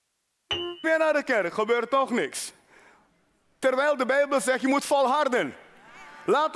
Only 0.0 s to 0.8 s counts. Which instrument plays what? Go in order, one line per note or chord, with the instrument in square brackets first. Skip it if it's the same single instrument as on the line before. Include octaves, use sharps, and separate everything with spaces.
[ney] F4 [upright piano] F7 F#7